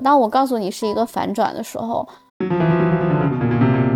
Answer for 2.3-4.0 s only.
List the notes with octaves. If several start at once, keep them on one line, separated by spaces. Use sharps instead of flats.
F#3
F3
E3
F3
F#3
F3
F3
D3
C#3
B2
A#2
A#2
C3
A#2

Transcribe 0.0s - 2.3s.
当我告诉你是一个反转的时候，